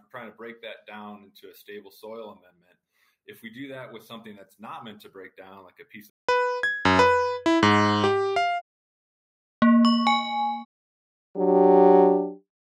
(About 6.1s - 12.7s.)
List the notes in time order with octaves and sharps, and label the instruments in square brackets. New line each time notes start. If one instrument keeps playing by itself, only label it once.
[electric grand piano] B4
G#6
F#2
B4
E4
G#2
G4
F5
[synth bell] A#3
C#6
G#5
[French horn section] F#3 D4 G4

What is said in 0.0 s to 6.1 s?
We're trying to break that down into a stable soil amendment. If we do that with something that's not meant to break down, like a piece